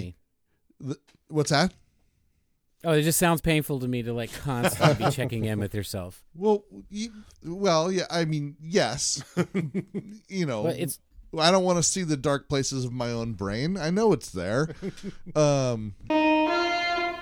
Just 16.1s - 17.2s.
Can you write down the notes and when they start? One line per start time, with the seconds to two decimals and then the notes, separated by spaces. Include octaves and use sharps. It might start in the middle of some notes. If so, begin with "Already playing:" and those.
Already playing: D#4
16.48 F4